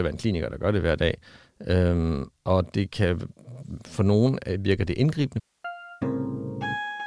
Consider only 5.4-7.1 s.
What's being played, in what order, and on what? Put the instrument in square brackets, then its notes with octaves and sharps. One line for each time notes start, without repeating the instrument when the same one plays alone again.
[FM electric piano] F5 F6
[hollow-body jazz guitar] C2 A2 C#3 [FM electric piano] C4 A#4 C5
[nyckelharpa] G#5